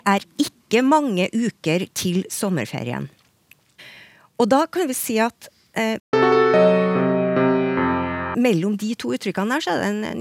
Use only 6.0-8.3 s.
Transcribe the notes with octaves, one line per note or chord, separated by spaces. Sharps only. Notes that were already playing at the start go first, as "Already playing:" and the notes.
C3 A4
F#4
A4
F#3 D#5
C3
C3
F2